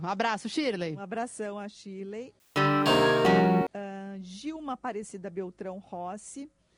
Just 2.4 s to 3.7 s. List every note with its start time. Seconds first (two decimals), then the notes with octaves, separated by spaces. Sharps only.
2.56 D3 G3 E6
2.86 C3 D#3 A#3 A#4 G#6
3.25 F3 G3 C#4 F#4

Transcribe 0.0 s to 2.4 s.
Abraço, Shirley. Um abração a Shirley.